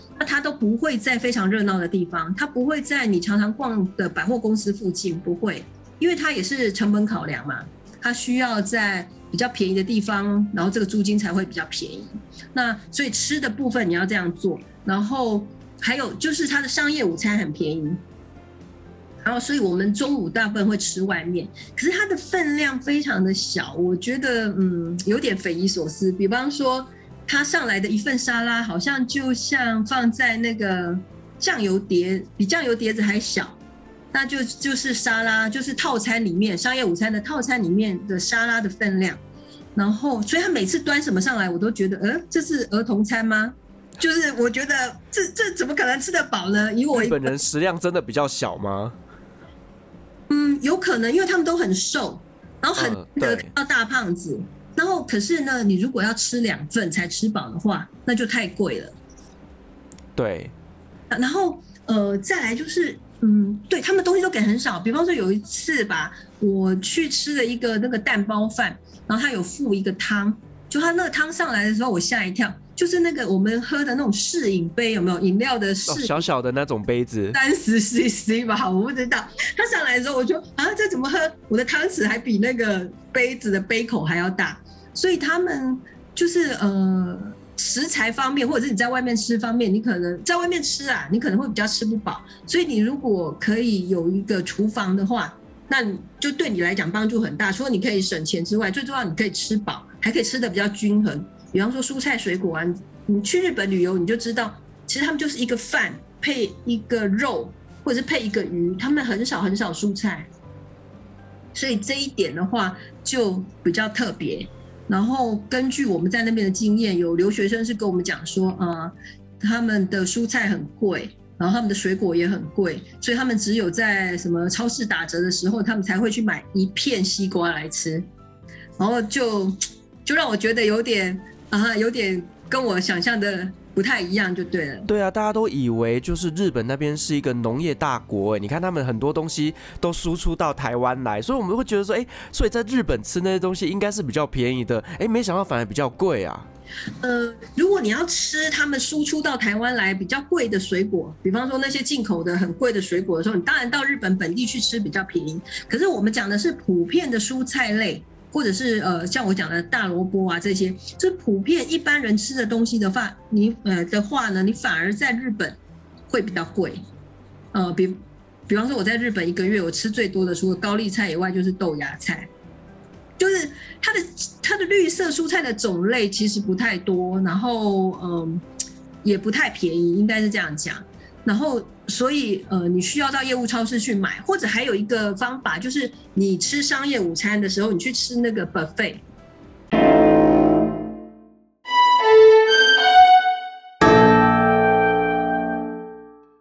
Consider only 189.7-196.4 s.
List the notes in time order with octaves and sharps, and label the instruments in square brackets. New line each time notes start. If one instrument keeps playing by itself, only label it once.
[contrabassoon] A1 [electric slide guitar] A3 D#4 F4
[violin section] B5
A4
G6
F#5
[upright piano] A#1 [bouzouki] A4 [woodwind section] G5 [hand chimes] D6 G#6 A#6